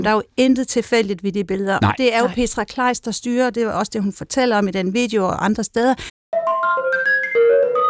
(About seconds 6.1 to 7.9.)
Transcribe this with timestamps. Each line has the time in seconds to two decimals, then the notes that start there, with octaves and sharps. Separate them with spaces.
6.33 E5
6.47 C6
6.63 F6
6.77 C5
6.93 G6
7.06 G#6
7.23 C7
7.35 A#4
7.49 C#5
7.63 B4
7.75 D#6